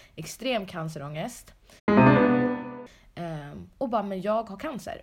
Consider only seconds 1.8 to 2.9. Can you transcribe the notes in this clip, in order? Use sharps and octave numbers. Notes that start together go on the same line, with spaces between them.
G#3
C3
D4
B3